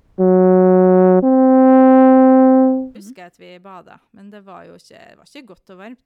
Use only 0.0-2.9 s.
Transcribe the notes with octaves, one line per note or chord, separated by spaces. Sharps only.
F#3
C4